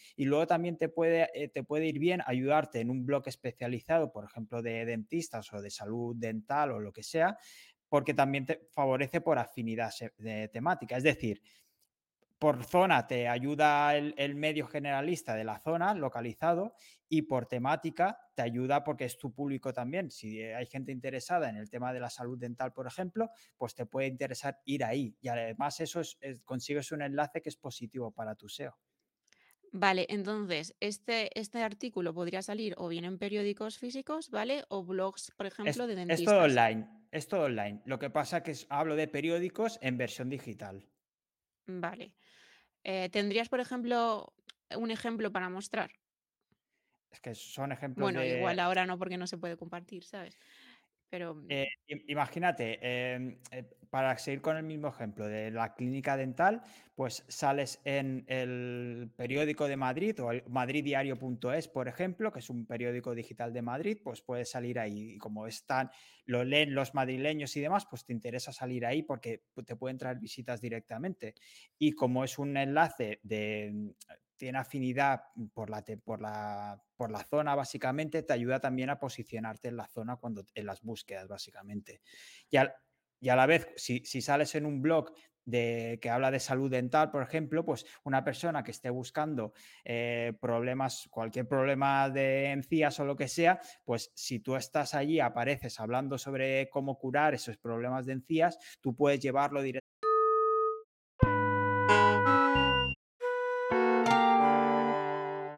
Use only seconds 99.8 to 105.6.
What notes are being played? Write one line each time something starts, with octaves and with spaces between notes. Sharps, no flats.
A4 D#6
G#2 D4 B4
G#3 B5
C#4 E6
C2 F7
B4
A#3 F#4 A4
G4 F5 A#5
D3 B5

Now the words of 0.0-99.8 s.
Y luego también te puede, eh, te puede ir bien ayudarte en un blog especializado, por ejemplo, de dentistas o de salud dental o lo que sea, porque también te favorece por afinidad temática. Es decir, por zona te ayuda el, medio generalista de la zona localizado y por temática te ayuda porque es tu público también. Si hay gente interesada en el tema de la salud dental, por ejemplo, pues te puede interesar ir ahí. Y además eso es, consigues un enlace que es positivo para tu SEO. Vale, entonces, este, este artículo podría salir o bien en periódicos físicos, ¿vale? O blogs, por ejemplo, de dentistas. Es todo online, es todo online. Lo que pasa que hablo de periódicos en versión digital. Vale. Eh, ¿tendrías, por ejemplo, un ejemplo para mostrar? Es que son ejemplos Bueno, igual ahora no porque no se puede compartir, ¿sabes? Mm eh, imagínate, em, eh, para seguir con el mismo ejemplo de la clínica dental, pues sales en el periódico de Madrid o el madriddiario.es, por ejemplo, que es un periódico digital de Madrid, pues puedes salir ahí. Y como están, lo leen los madrileños y demás, pues te interesa salir ahí porque te pueden traer visitas directamente. Y como es un enlace de tiene afinidad por la, por, la, por la zona, básicamente, te ayuda también a posicionarte en la zona cuando en las búsquedas, básicamente. Y, y a la vez, si, si, sales en un blog de, que habla de salud dental, por ejemplo, pues una persona que esté buscando eh, problemas, cualquier problema de encías o lo que sea, pues si tú estás allí, apareces hablando sobre cómo curar esos problemas de encías, tú puedes llevarlo